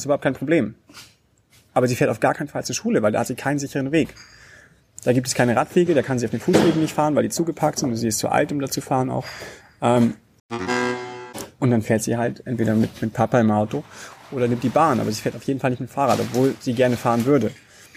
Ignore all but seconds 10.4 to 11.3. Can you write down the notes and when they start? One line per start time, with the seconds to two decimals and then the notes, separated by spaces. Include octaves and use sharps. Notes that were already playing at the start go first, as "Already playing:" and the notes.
10.51 A#2
10.59 F#2
10.67 B2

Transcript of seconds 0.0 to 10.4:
überhaupt kein Problem. Aber sie fährt auf gar keinen Fall zur Schule, weil da hat sie keinen sicheren Weg. Da gibt es keine Radwege, da kann sie auf den Fußwegen nicht fahren, weil die zugeparkt sind und sie ist zu alt, um da zu fahren auch. Ähm,